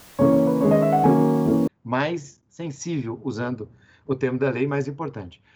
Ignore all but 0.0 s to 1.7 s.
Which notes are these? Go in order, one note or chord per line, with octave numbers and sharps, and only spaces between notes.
C#3 E3 A#3 C#4 C#5
C#5
B4
D#3 G#3 C#4 C#5
D#5
E5
F#5
D#3 F#3 A#3 C#4 G#5
E3 A#3 C#4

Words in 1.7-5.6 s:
mais sensível, usando o termo da lei mais importante.